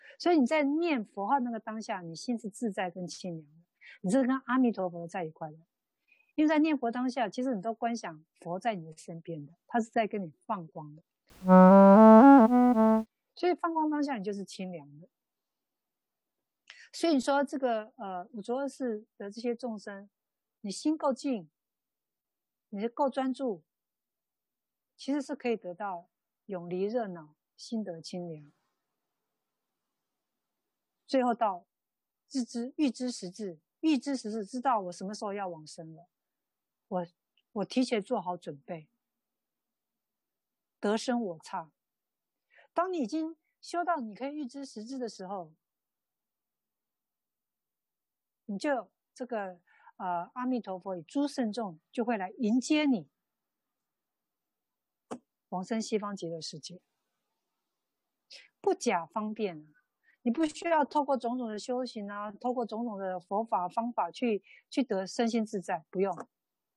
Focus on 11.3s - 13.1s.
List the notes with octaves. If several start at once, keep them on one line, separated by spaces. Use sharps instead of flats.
F#3
G3
A3
C#4
A3
B3
A3